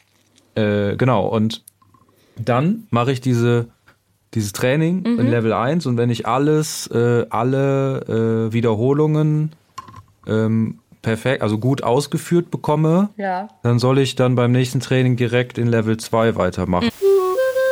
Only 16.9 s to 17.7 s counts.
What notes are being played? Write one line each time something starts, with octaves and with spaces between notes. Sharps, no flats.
G4
F#4
C5
C5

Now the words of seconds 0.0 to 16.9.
äh, genau, und dann mache ich diese, dieses Training mhm. in Level 1 und wenn ich alles, äh, alle äh, Wiederholungen ähm, perfekt, also gut ausgeführt bekomme, ja. dann soll ich dann beim nächsten Training direkt in Level 2 weitermachen.